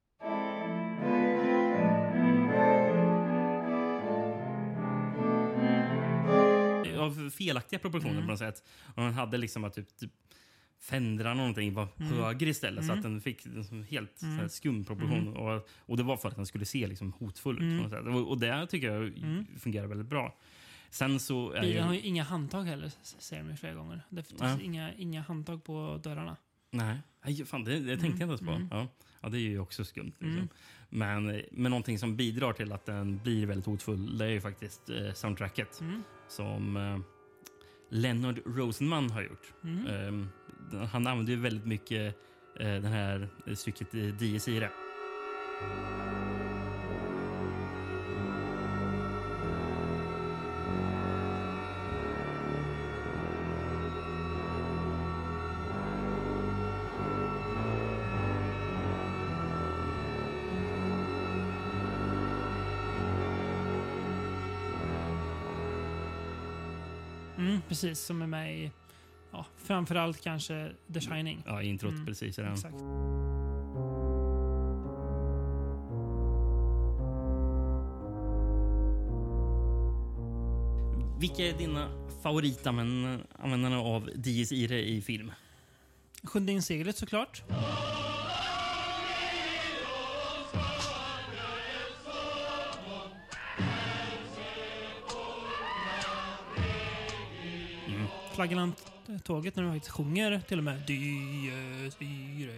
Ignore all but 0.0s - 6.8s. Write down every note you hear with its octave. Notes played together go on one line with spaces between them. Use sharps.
G#3 C4 E4 A4 D5
F3 A3 E4
D3 G#3 B3 F4 B4
A3 C4 F4 B4
A2 F3 G#3 D4
A2 F3 B3 E4
B2 G#3 D4 A4 C5
F3 A3 D4 G#4
B3 D4 G#4
B3 E4 G#4 D5
A2 G#3 D4 F4 A4
C3 E3 G#3
C3 E3 G#3 D4
B2 A3 D4 A4
B2 A3 C4
C3 E3 A3
G#3 C4 G#4 D5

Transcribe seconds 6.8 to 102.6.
Ja, ja, felaktiga proportioner på något sätt. Och den hade liksom att typ, typ fändrarna någonting var högre istället så att den fick en helt här skum proportion. Och, och det var för att den skulle se liksom hotfull ut. sätt. Och, och det tycker jag fungerar väldigt bra. Sen så är Bilen har ju, ju inga handtag heller, säger de ju flera gånger. Det finns Ja. inga, inga handtag på dörrarna. Nej, Aj, fan, det, det tänkte jag inte ens på. Ja. ja, det är ju också skumt. Liksom. Men, men någonting som bidrar till att den blir väldigt hotfull det är ju faktiskt eh, soundtracket som eh, Leonard Rosenman har gjort. Eh, den- han använder ju väldigt mycket eh, den här stycket i Dies Irae. Mm, precis, som är med i ja, framförallt kanske The Shining. Ja, introt precis. i den. Exakt. Vilka är dina favoritanvändare av Dies Irae i film? Sjunde inseglet såklart. Mm. Flaggelant-tåget när de faktiskt sjunger till och med Irae.